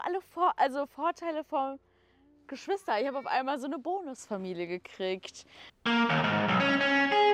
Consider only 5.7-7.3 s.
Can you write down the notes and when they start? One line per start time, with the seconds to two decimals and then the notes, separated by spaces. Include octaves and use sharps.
5.86 A#3
6.10 D#2
6.24 G#2
6.48 B1
6.60 C#4
6.81 C#4
7.12 G#4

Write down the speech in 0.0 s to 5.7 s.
alle Vor also Vorteile vom Geschwister. Ich habe auf einmal so eine Bonusfamilie gekriegt.